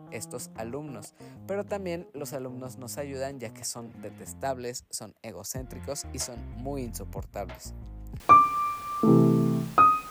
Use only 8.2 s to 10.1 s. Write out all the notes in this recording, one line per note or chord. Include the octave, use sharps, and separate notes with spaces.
D6
C3 E3 A3
D#6